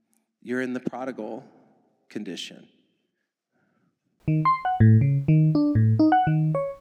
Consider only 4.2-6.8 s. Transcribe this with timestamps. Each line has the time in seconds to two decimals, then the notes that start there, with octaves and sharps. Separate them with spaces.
4.28 D#3
4.45 C6
4.65 F#5
4.80 A2
5.01 C#3
5.28 D#3
5.55 D4
5.75 A2
5.99 D#4
6.12 F#5
6.27 D#3
6.55 C#5